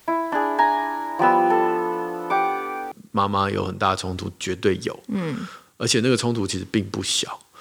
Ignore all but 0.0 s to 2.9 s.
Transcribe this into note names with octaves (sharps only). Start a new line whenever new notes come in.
E4
D4 G#4
G#5 A#5
F3 G3 B3 E6
A4
G4 F#5 D6